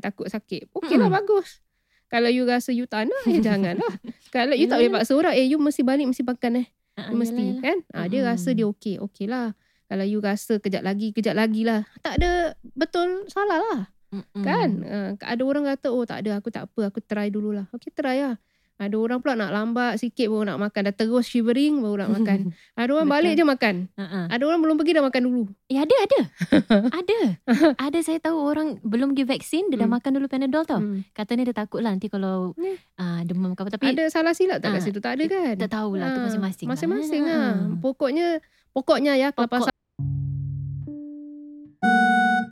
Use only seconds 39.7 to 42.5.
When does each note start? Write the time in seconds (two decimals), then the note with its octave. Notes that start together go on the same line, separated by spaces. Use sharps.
39.99 C#2 G2 C#3
40.87 D4
41.83 G3 A3 A#3 F#5